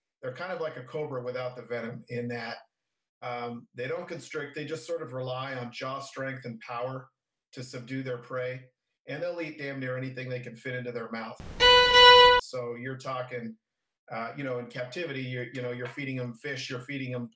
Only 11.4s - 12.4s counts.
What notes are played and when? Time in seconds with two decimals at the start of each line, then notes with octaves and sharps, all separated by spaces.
11.60 B4
11.92 B4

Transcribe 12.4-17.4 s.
So you're talking, uh, you know, in captivity, you're, you know, you're feeding them fish, you're feeding them